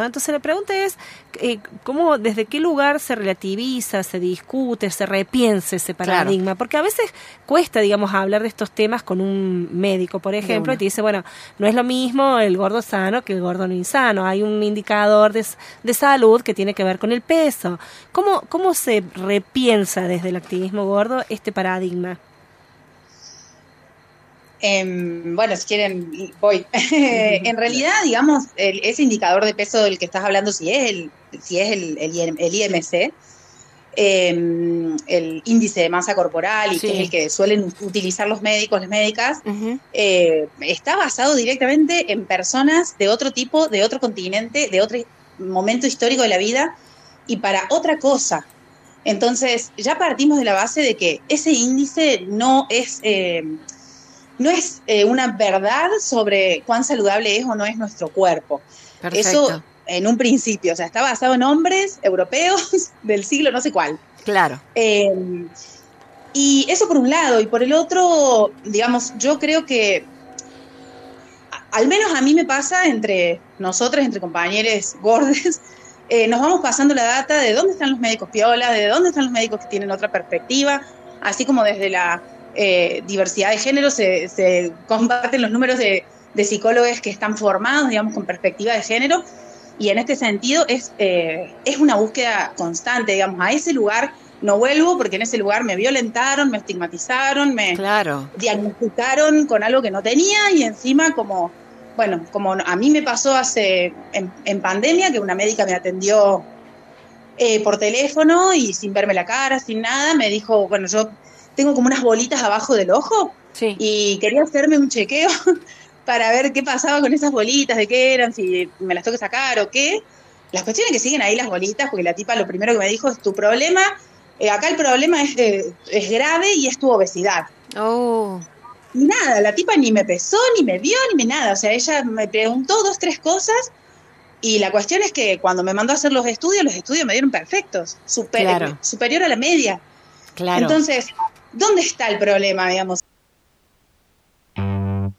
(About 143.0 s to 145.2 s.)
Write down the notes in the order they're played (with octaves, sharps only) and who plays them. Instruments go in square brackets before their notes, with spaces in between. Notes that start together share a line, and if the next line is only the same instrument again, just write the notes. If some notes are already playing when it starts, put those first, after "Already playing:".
[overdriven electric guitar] G2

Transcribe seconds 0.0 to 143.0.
Entonces la pregunta es, eh, ¿cómo, desde qué lugar se relativiza, se discute, se repiensa ese paradigma? Porque a veces cuesta, digamos, hablar de estos temas con un médico, por ejemplo, y te dice, bueno, no es lo mismo el gordo sano que el gordo no insano, hay un indicador de, de salud que tiene que ver con el peso. ¿Cómo, ¿Cómo se repiensa desde el activismo gordo este paradigma? Em, bueno, si quieren, voy. en realidad, digamos, el- ese indicador de peso del que estás hablando, si es el, si es el, el IM el IMC, em, el índice de masa corporal, y Sí. que es el que suelen utilizar los médicos, las médicas, eh, está basado directamente en personas de otro tipo, de otro continente, de otro momento histórico de la vida y para otra cosa. Entonces, ya partimos de la base de que ese índice no es, eh, no es eh, una verdad sobre cuán saludable es o no es nuestro cuerpo. Perfecto. Eso en un principio, o sea, está basado en hombres europeos del siglo no sé cuál. Claro. Eh, y eso por un lado, y por el otro, digamos, yo creo que al menos a mí me pasa entre nosotros, entre compañeros gordes, eh, nos vamos pasando la data de dónde están los médicos piolas, de dónde están los médicos que tienen otra perspectiva, así como desde la eh, diversidad de género se, se comparten los números de, de psicólogos que están formados, digamos, con perspectiva de género, y en este sentido es, eh, es una búsqueda constante, digamos, a ese lugar no vuelvo porque en ese lugar me violentaron, me estigmatizaron, me Claro. diagnosticaron con algo que no tenía y encima como, bueno, como a mí me pasó hace, en, en pandemia, que una médica me atendió eh, por teléfono y sin verme la cara, sin nada, me dijo, bueno, yo tengo como unas bolitas abajo del ojo Sí. y quería hacerme un chequeo para ver qué pasaba con esas bolitas, de qué eran, si me las tengo que sacar o qué. Las cuestiones que siguen ahí las bolitas, porque la tipa lo primero que me dijo es tu problema, eh, acá el problema es, eh, es grave y es tu obesidad. Oh. Y nada, la tipa ni me pesó, ni me vio, ni me nada. O sea, ella me preguntó dos, tres cosas Y la cuestión es que cuando me mandó a hacer los estudios, los estudios me dieron perfectos, super- Claro. superior a la media. Claro. Entonces, ¿dónde está el problema, digamos?